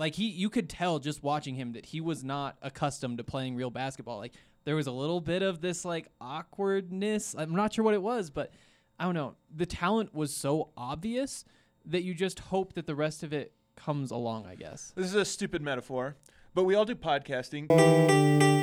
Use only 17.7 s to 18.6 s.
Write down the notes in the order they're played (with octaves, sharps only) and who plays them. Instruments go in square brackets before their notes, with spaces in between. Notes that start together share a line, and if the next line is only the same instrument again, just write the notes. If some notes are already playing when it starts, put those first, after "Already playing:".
Already playing: [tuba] D#3 [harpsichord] E3
[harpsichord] G4
[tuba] D3 [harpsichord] G4
[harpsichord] G4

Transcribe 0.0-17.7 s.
Like he you could tell just watching him that he was not accustomed to playing real basketball. Like there was a little bit of this like awkwardness. I'm not sure what it was, but I don't know. The talent was so obvious that you just hope that the rest of it comes along, I guess. This is a stupid metaphor, but we all do podcasting.